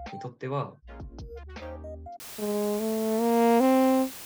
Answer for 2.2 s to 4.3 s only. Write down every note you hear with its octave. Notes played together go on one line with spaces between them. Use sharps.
G#3
A3
A#3
C4